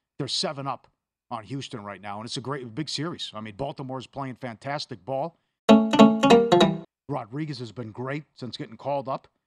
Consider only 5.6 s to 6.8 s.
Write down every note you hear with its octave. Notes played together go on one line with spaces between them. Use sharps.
A3 C#4
D4
A3 C#4
C#4
G3 A#3
F3
E3 G3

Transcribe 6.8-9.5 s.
Rodriguez has been great since getting called up.